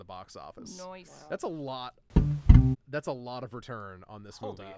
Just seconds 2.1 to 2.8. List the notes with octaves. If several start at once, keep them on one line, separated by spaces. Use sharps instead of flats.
D3
C#3
C3